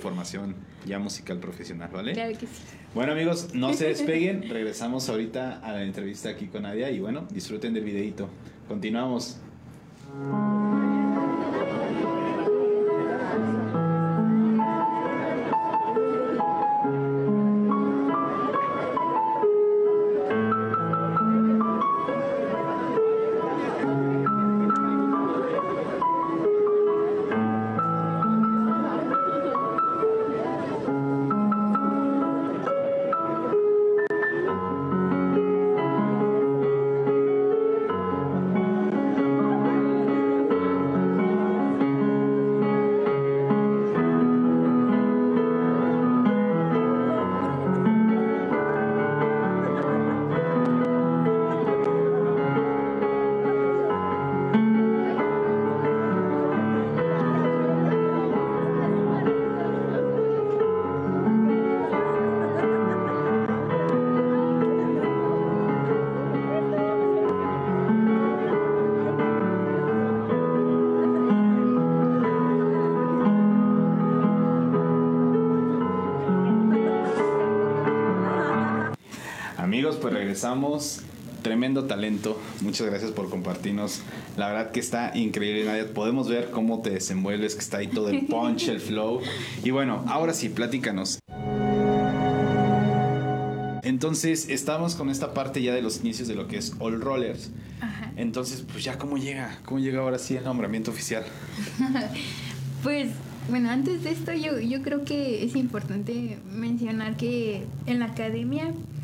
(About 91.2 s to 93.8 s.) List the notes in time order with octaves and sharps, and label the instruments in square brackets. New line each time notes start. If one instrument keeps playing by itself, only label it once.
[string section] G1 C2 D#3 G#3 F#5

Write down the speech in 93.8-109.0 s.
Entonces, estamos con esta parte ya de los inicios de lo que es All Rollers. Ajá. Entonces, pues ya, ¿cómo llega? ¿Cómo llega ahora sí el nombramiento oficial? Pues bueno, antes de esto yo, yo creo que es importante mencionar que en la academia